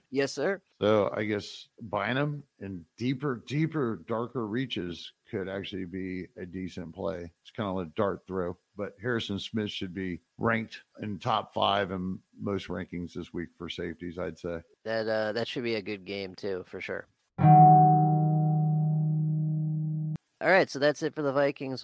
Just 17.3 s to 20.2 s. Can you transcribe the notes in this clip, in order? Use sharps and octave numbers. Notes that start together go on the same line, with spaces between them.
D#3 F#3 G3